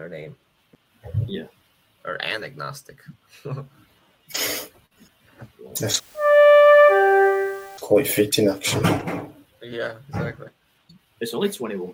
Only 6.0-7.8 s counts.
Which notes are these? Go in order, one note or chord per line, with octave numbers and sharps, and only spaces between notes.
D5
G4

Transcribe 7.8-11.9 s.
quite fitting, actually. Yeah, exactly. It's only twenty-one